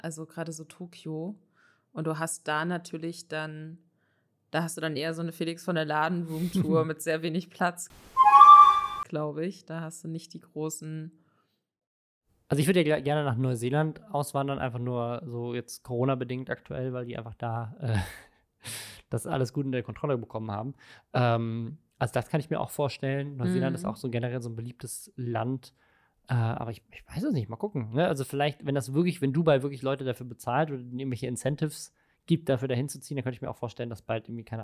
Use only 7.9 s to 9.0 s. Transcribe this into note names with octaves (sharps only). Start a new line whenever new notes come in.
C6
G#5
C#6
D6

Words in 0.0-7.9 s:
Also gerade so Tokio. Und du hast da natürlich dann da hast du dann eher so eine Felix von der Laden-Room-Tour mit sehr wenig Platz,